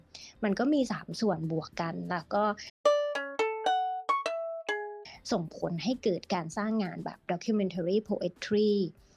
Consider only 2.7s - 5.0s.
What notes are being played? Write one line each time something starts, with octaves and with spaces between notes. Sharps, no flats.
D5
C#4
A4
F#5
C#6
E5
G#4